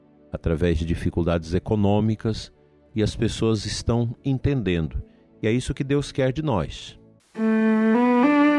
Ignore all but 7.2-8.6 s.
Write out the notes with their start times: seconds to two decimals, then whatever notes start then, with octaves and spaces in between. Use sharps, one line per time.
7.37 A3
7.94 B3
8.23 D4